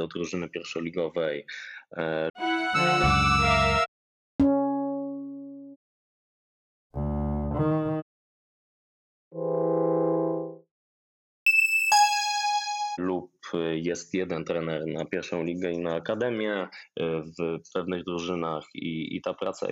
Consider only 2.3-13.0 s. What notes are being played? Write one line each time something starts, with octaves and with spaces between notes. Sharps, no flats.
E4 F#5
D3 F3 E6
C#2 F#2 D6
A#4 E5 F5
C#4
D2
D#3
E3 E4 G4 G#4 B4 C5
E7
G#5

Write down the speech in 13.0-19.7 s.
lub jest jeden trener na pierwszą ligę i na akademię w pewnych drużynach i, i ta praca